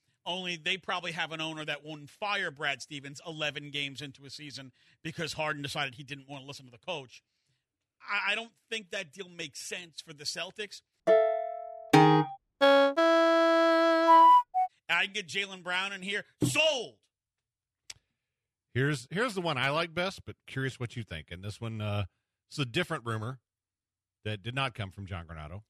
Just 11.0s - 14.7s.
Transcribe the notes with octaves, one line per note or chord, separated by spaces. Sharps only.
A4 E5 F5
D#3 G#4 G5
C#4
E4
B5
F#5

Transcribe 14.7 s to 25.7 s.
I can get Jaylen Brown in here. Sold. Here's here's the one I like best, but curious what you think. And this one, uh, it's a different rumor that did not come from John Granato.